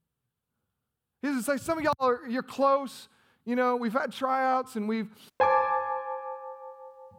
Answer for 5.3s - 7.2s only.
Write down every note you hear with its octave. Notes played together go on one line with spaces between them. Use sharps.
C5 G#5 A5 D6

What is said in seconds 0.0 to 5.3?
He doesn't say, some of y'all are, you're close. You know, we've had tryouts and we've,